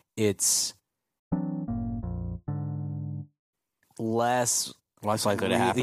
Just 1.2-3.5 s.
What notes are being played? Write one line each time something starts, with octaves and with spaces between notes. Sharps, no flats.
E3 F#3 C4 D4
F#1 F#2 A2 A#3
A#1 F2
G#2 D3